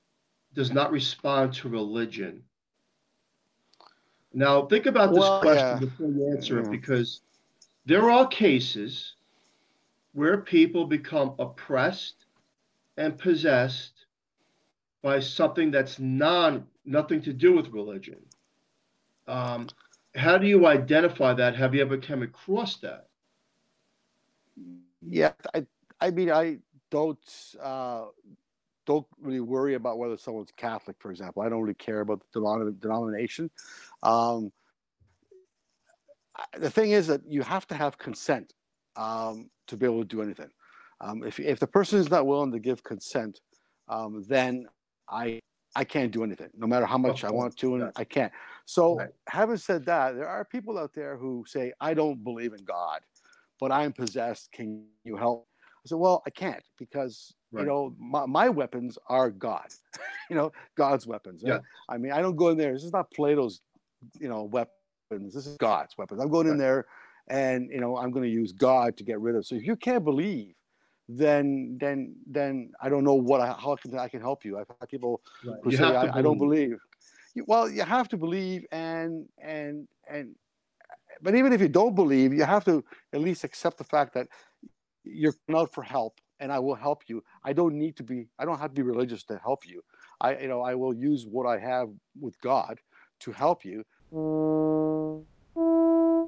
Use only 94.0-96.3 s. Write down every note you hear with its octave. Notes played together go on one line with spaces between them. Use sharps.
D#3
E4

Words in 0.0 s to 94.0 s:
does not respond to religion? Now, think about this well, question yeah. before you answer yeah. it because there are cases where people become oppressed and possessed by something that's non nothing to do with religion. Um, how do you identify that? Have you ever come across that? Yeah, I, I mean, I don't uh, don't really worry about whether someone's Catholic, for example. I don't really care about the denomination. Um, the thing is that you have to have consent um, to be able to do anything. Um, if, if the person is not willing to give consent, um, then I I can't do anything, no matter how much I want to, and I can't. So, right. having said that, there are people out there who say, "I don't believe in God, but I'm possessed. Can you help?" I said, "Well, I can't because Right. You know, my, my, weapons are God. you know, God's weapons. Yeah. I mean, I don't go in there. This is not Plato's, you know, weapons. This is God's weapons. I'm going right. in there, and you know, I'm going to use God to get rid of. So if you can't believe, then then then I don't know what I, how can I can help you. I've had people right. who you say I, I, don't believe. Well, you have to believe, and and and. But even if you don't believe, you have to at least accept the fact that you're out for help and I will help you. I don't need to be, I don't have to be religious to help you. I, you know, I will use what I have with God to help you.